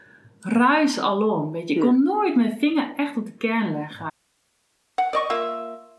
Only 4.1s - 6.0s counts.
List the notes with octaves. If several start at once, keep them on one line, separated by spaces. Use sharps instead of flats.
F#5
D5 D#5 C#6
A#3 F4 E5